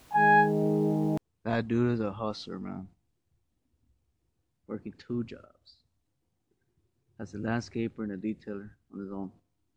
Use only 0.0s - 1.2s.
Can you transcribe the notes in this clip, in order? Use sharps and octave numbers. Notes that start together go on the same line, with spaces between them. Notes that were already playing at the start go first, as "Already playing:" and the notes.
D#3 G#3 G#5